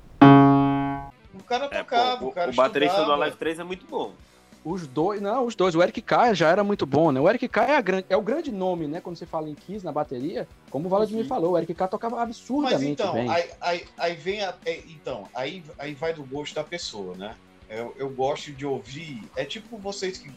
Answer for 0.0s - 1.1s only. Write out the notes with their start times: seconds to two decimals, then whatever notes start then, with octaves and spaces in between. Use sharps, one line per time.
0.21 C#3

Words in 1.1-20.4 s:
O cara, o cara tocava, é, pô, o, cara o baterista do Alive 3 é muito bom. Os dois, não, os dois. O Eric K já era muito bom, né? O Eric K é, a, é o grande nome, né? Quando você fala em Kiss na bateria, como o Vladimir falou, o Eric K tocava absurdamente Mas então, bem. Aí, aí, aí vem a, é, então, aí, aí vai do gosto da pessoa, né? Eu, eu gosto de ouvir. É tipo vocês que.